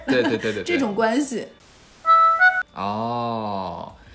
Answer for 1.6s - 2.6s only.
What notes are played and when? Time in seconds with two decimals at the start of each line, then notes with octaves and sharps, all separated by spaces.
2.07 E5
2.40 F#5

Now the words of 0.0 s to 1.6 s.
对对对对对 这种关系。